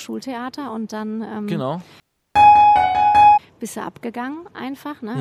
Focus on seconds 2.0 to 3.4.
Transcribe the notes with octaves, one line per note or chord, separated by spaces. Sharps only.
G#5
G#5
F#5
G#5
G#5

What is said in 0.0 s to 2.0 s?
Schultheater und dann ähm, Genau.